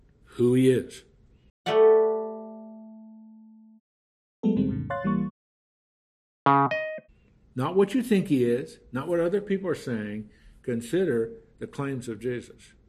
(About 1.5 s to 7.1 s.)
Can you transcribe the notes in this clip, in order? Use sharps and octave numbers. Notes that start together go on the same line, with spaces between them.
A3 G4 B4 D5 F#5
F#3 G#3 A3 B3 A4
C#2 A#2 D#3 G3 G#3 C4
C#2 F#2 A#2 D3
C#5 F5 C6 F#6 A6
A#1 E3 G3 A#3 C#6
C#3
D#5